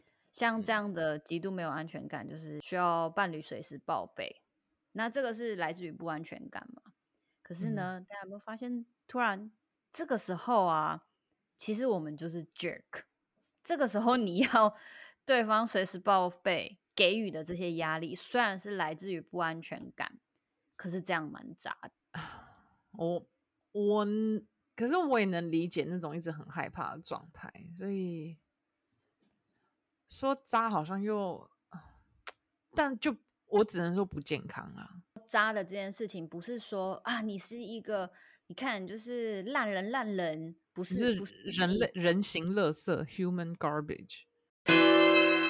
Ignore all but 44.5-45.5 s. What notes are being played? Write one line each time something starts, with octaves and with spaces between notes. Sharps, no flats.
E3 F#4 C5 D5 C6 E6 G6 D#7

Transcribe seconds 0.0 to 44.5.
像这样的极度没有安全感，就是需要伴侣随时报备。那这个是来自于不安全感嘛？可是呢，嗯、大家有没有发现，突然这个时候啊，其实我们就是 jerk。这个时候你要对方随时报备，给予的这些压力，虽然是来自于不安全感，可是这样蛮渣的。我我，可是我也能理解那种一直很害怕的状态，所以。说渣好像又，但就我只能说不健康啊。渣的这件事情不是说啊，你是一个，你看就是烂人烂人，不是不是人类人形垃圾 human garbage，